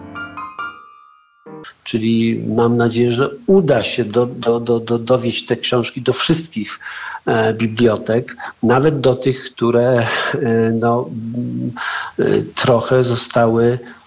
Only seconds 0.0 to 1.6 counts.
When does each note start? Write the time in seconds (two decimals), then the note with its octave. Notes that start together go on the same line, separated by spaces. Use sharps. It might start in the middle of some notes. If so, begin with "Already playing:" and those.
Already playing: G1 F2 D3 A3 D4
0.15 D6 F6
0.37 C6 D#6
0.59 D6 F6
1.46 D#3 G3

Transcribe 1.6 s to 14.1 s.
czyli mam nadzieję, że uda się do, do, do, do, dowieść te książki do wszystkich e, bibliotek, nawet do tych, które no, trochę zostały